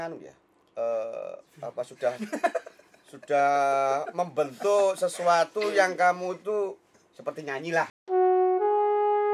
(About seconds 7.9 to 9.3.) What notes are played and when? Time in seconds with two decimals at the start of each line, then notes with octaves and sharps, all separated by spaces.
8.10 F#4
8.60 G#4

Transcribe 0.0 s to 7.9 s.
anu ya. Eh apa sudah sudah membentuk sesuatu yang kamu tuh seperti nyanyi lah